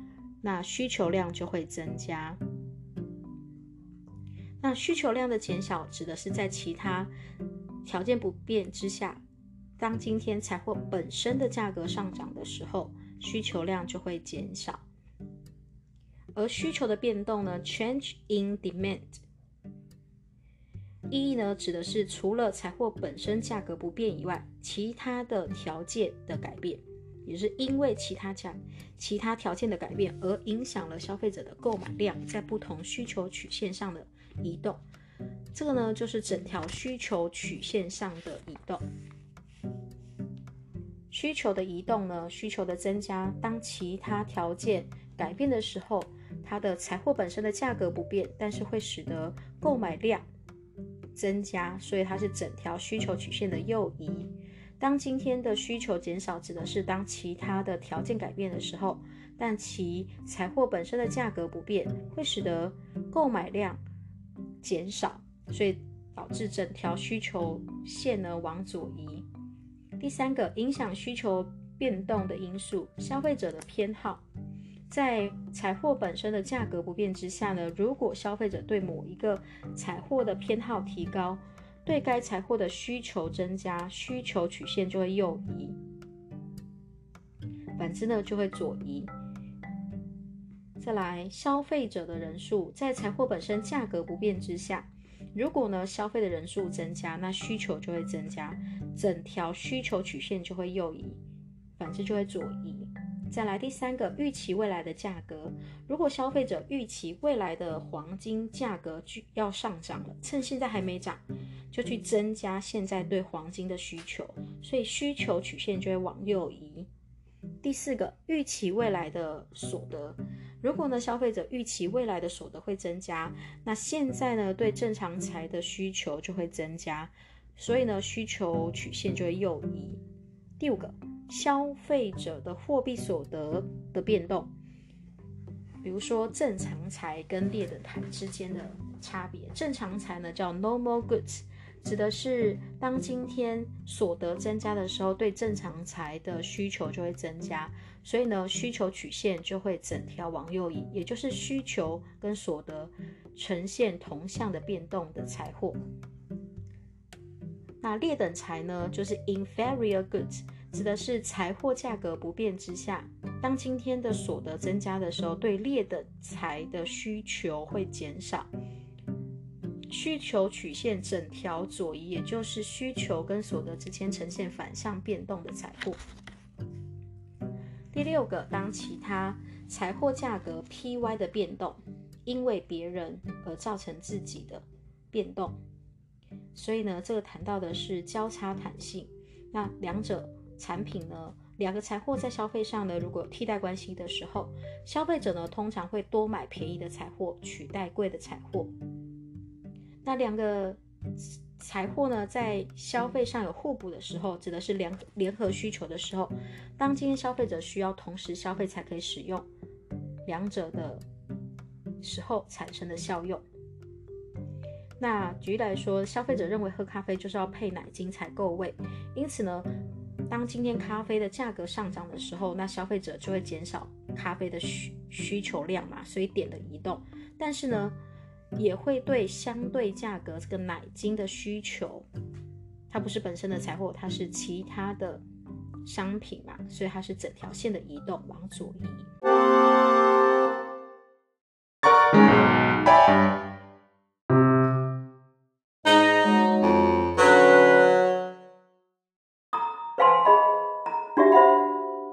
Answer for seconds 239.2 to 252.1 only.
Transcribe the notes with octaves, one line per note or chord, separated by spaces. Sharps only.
A#3 C4 G4 C5 F#5 A5
A#4 D5 F#5 A#5 C#6 A6
D#3 G#3 C#4
B1 G#2
C#5 D5 E5 G5 G#5 B5
G2
C3
G#2 D#4 D#5
F#3 G#3
F2
D3 F#3 C#4 B4
A#5 D#6
B4 C5 F5 G#5 A5 C6
G#4 D#5 B5
A#5
D4 F#4 G4 D5 E5
C5 E5 F#5 B5